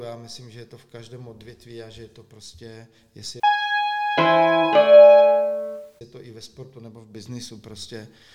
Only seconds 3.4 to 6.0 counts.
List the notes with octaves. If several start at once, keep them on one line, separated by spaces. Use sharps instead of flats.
G#5
E3 E4 C5
A3 D5